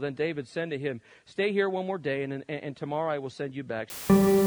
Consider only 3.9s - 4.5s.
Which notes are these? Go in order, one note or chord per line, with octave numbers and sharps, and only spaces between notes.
G3